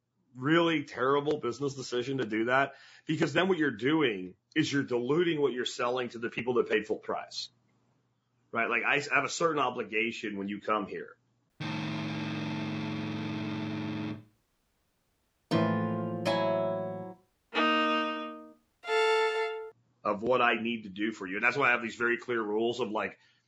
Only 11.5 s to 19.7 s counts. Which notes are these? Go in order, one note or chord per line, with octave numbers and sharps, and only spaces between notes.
A2 D#3
A2 E3 F3 A#3 F4 B4
F#3 E4 G#5
A#3 D#4
A4 F5